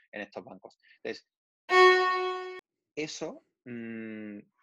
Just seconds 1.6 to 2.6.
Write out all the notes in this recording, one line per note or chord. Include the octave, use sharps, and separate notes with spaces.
F#4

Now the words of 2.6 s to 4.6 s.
eso mm,